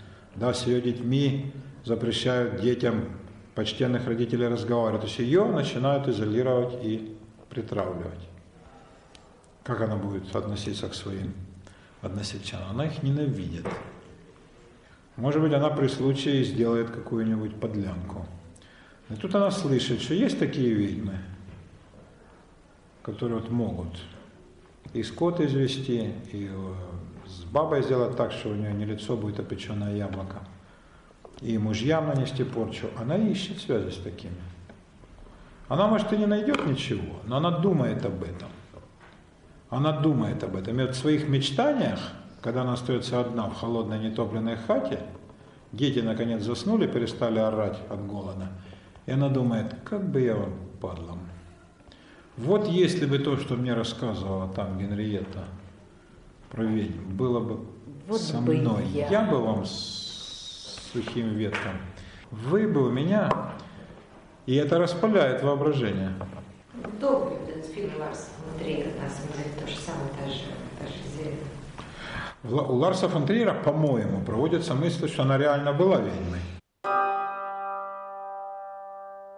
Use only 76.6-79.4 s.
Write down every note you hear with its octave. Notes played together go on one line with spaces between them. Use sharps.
G3 D#6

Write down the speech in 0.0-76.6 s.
Да, с ее детьми запрещают детям почтенных родителей разговаривать. То есть ее начинают изолировать и притравливать. Как она будет относиться к своим односельчанам? Она их ненавидит. Может быть, она при случае сделает какую-нибудь подлянку. И тут она слышит, что есть такие ведьмы, которые вот могут и скот извести, и э, с бабой сделать так, что у нее не лицо будет, печеное яблоко, и мужьям нанести порчу. Она ищет связи с такими. Она, может, и не найдет ничего, но она думает об этом. Она думает об этом. И вот в своих мечтаниях, когда она остается одна в холодной нетопленной хате, дети наконец заснули, перестали орать от голода, и она думает, как бы я вам падлом. Вот если бы то, что мне рассказывала там Генриетта про ведьм, было бы Вот со бы мной, я. я бы вам сухим ветком, вы бы у меня, и это распаляет воображение. Добрый этот фильм Ларса как раз говорит то же самое, та же, та же зелень. У Ларса фон Триера, по-моему, проводится мысль, что она реально была ведьмой.